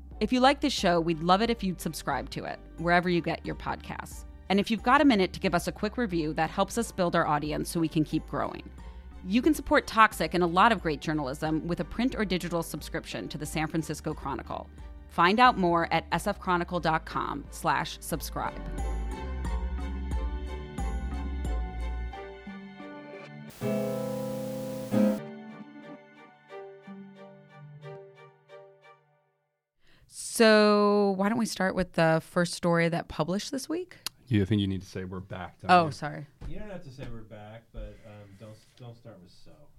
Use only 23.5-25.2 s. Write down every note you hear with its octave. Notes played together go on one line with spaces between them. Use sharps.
C3 E3 G#3
G#3 C4 C#4 D#4 E4 G4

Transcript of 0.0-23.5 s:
If you like this show, we'd love it if you'd subscribe to it, wherever you get your podcasts. And if you've got a minute to give us a quick review, that helps us build our audience so we can keep growing. You can support Toxic and a lot of great journalism with a print or digital subscription to the San Francisco Chronicle. Find out more at sfchronicle.com slash subscribe.